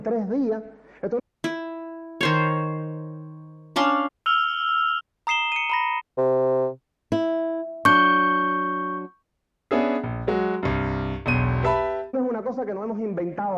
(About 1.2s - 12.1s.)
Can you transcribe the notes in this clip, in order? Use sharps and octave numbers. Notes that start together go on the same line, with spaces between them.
E4
D#3 C5 C#5
C#4 D4 F5 C6
E6 F6 F7 G7
A#5 D#6 C7 E7 G7
C#7 D#7
A#5 B5 A#6
C3
E4
F#3 D4 C#6 G6
B3 C#4 D4 G#4 E5
A#1
F#3 G#3 F#4
C2 G2
E1 B1 D#7
G4 B4 E5 A5 B5